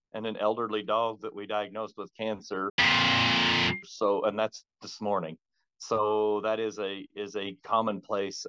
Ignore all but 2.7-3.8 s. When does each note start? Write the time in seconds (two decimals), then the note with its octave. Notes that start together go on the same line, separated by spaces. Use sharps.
2.79 F2 A#2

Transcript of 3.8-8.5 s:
So, and that's this morning. So that is a is a commonplace.